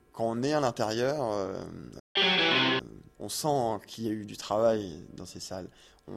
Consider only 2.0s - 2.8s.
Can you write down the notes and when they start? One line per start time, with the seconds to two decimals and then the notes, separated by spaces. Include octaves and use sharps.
2.17 G3
2.22 F#3
2.39 E3
2.51 B2
2.55 C3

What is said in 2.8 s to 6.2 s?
on sent qu'il y a eu du travail dans ces salles.